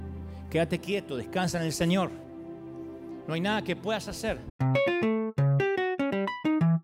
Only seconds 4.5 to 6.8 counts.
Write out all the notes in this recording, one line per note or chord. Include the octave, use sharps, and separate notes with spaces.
C3
C#5
F4
A3
C#3
G4
F#4
C#4
G3
B5
D#4
E3